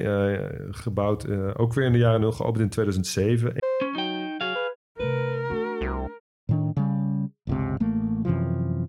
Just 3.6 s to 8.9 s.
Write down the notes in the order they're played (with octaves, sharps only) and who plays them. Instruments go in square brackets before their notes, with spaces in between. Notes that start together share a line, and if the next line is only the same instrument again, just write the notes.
[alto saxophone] C5
[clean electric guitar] C#4
[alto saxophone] F#3 [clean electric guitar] D#4 G5
[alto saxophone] F#3 [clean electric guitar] G#4 F5
[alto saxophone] B4
[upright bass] C3 A3 [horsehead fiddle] A#4 [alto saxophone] B4
[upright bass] A3 D4 [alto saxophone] F#4
[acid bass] C2
[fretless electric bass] A2 D#3 D4
C#3 G3
G1 C#2 C3
A1 A3 A#3
F#2 C3 E3 F3